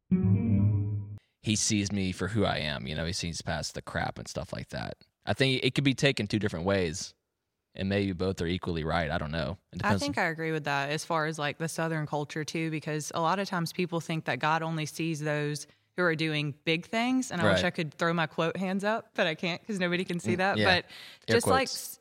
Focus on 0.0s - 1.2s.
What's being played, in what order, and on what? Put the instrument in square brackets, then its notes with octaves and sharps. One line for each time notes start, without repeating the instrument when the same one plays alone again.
[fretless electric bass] F#3
G#2
A#3
G2
G#2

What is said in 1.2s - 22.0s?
he sees me for who I am? You know, he sees past the crap and stuff like that. I think it could be taken two different ways, and maybe both are equally right. I don't know. I think I agree with that as far as like the Southern culture too, because a lot of times people think that God only sees those who are doing big things. And I wish Right. Mm, I could throw my quote hands up, but I can't because nobody can see that. yeah. But Air just like quotes.